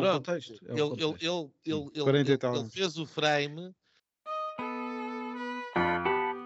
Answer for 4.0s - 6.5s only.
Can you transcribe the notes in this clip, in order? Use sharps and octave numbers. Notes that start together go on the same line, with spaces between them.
D#5
B3 A4
B4
F2 D4 F4 A4 B5
B3 G4 F#5 A5 B5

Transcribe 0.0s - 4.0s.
É o contexto. Ele, ele, ele, ele, ele fez o frame